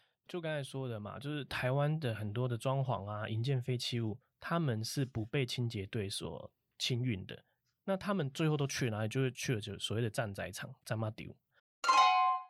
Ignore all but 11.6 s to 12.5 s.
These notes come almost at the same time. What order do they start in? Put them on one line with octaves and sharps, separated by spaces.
F6 C6 G#5 F#5